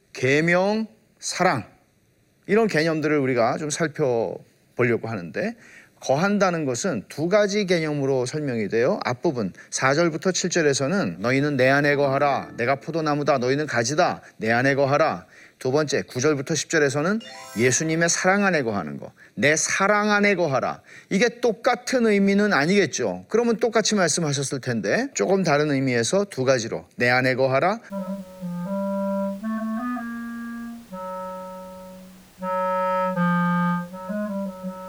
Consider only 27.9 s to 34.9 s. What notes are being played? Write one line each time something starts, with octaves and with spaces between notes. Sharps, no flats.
G3
F#3
G3
F#3
F3
G3
A3
A3
B3
A#3
F#3
F#3
F3
F#3
G#3
G3
F#3
F#3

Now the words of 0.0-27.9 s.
계명, 사랑. 이런 개념들을 우리가 좀 살펴보려고 하는데 거한다는 것은 두 가지 개념으로 설명이 돼요. 앞부분 4절부터 7절에서는 너희는 내 안에 거하라. 내가 포도나무다. 너희는 가지다. 내 안에 거하라. 두 번째 9절부터 10절에서는 예수님의 사랑 안에 거하는 거. 내 사랑 안에 거하라. 이게 똑같은 의미는 아니겠죠. 그러면 똑같이 말씀하셨을 텐데 조금 다른 의미에서 두 가지로 내 안에 거하라.